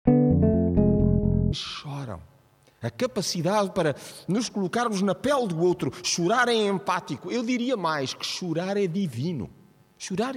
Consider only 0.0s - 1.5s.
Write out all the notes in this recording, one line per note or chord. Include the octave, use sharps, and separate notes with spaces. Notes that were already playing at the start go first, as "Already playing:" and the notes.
D3 B3
F2
A3
F2
F1 G#3
F1
F1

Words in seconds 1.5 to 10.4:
choram. A capacidade para nos colocarmos na pele do outro, chorar é empático. Eu diria mais que chorar é divino. Chorar